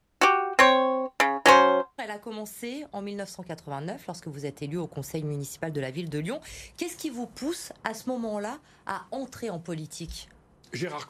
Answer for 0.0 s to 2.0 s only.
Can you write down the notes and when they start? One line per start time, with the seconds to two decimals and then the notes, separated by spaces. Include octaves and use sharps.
0.21 F#4 G4
0.59 C4 C#5
1.20 C#3
1.46 F#3 C#4 C5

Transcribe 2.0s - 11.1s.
Elle a commencé en 1989 lorsque vous êtes élu au conseil municipal de la ville de Lyon. Qu'est-ce qui vous pousse à ce moment-là à entrer en politique? Gérard